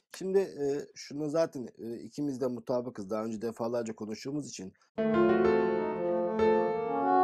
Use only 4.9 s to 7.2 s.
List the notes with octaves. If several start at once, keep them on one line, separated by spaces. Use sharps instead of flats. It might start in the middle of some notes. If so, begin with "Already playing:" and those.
D#3 A3
F#3 F4
C4 F#4
C4 A4
F3
D#4
F3
A3
A3
F3 A4
A#3
A#3
C#4
F#4